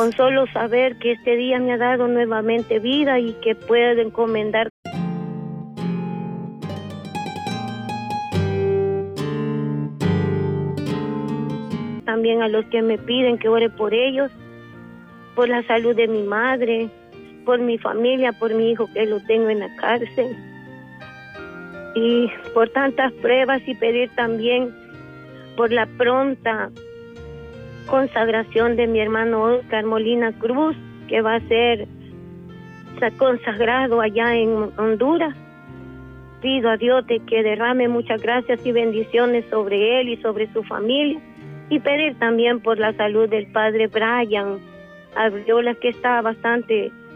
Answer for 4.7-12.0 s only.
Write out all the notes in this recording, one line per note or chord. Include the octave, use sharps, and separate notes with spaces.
F5
D2 D3 F3 G#3 G5
D2 C3 F3 G#3 G#5
G2 D#3 G#3 G5
D5
D#5
D5
G5
G#5
G5
G#5
A#2 G#3 G5
G5
G#5
G#5
G2 D#3 G3 G5
D2 D3 G#3
G2 D3 F3 G#3 G4
D4
D2 D3 G#3 C4
A#3
C4
G#2 D#3 G#3 A#3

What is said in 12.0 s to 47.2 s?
también a los que me piden que ore por ellos, por la salud de mi madre, por mi familia, por mi hijo que lo tengo en la cárcel y por tantas pruebas y pedir también por la pronta consagración de mi hermano Oscar Molina Cruz, que va a ser consagrado allá en Honduras. Pido a Dios de que derrame muchas gracias y bendiciones sobre él y sobre su familia. Y pedir también por la salud del padre Brian Abriola, que está bastante